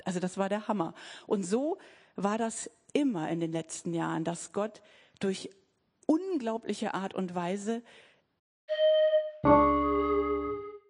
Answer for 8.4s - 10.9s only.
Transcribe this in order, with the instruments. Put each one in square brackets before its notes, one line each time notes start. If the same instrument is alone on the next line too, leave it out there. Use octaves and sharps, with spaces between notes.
[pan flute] D#5
[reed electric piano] C#2 D4 C#6 [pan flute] G#4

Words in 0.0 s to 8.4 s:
Also das war der Hammer. Und so war das immer in den letzten Jahren, dass Gott durch unglaubliche Art und Weise